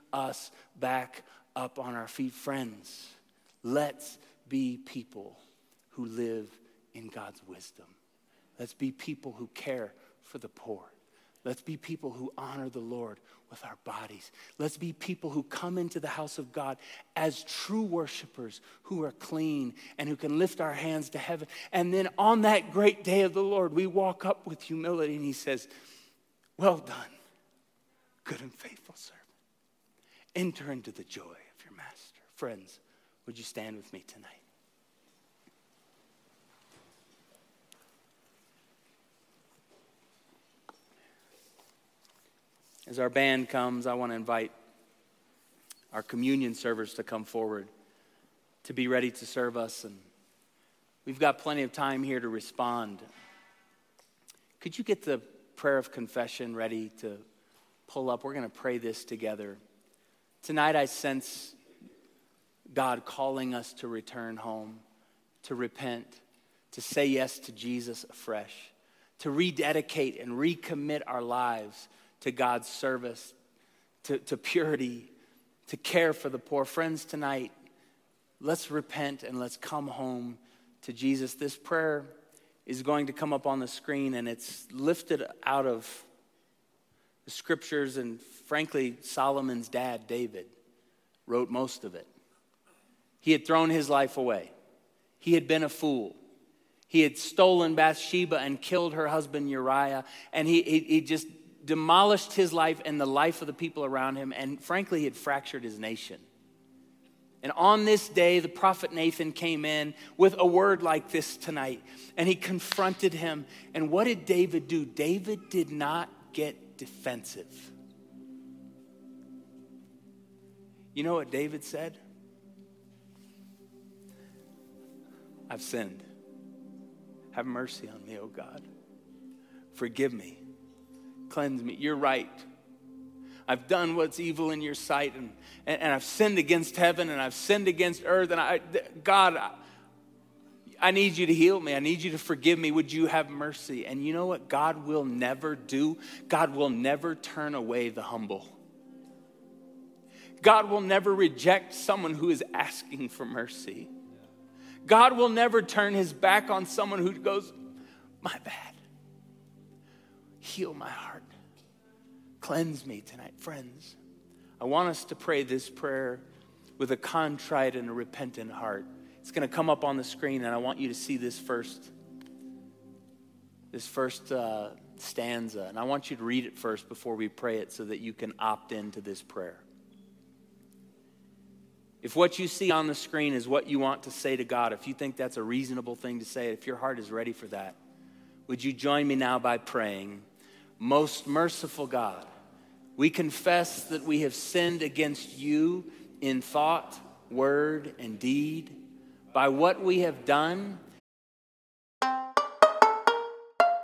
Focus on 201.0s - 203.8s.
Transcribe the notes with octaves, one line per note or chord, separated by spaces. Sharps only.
C4
D5
D#5
A4
A#4
F5